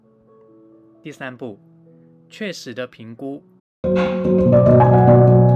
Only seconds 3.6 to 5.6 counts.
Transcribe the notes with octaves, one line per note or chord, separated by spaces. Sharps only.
F#3 C5
F#3
F#3 C5
C5
B2
D5
B2 D#5
G#5
F#3
F#5
B2 D5
F#3